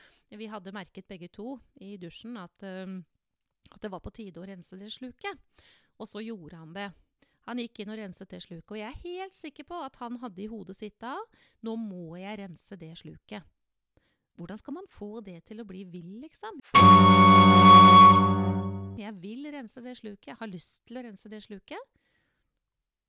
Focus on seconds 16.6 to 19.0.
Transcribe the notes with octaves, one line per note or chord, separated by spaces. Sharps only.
G2 F#3 C#6